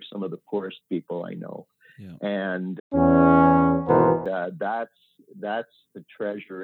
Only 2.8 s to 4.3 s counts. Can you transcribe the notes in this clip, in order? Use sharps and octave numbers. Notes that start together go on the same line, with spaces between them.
E2 C#4
G#1 B2 E3 B3 A#4 C5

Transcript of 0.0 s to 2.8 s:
some of the poorest people I know, Yeah. and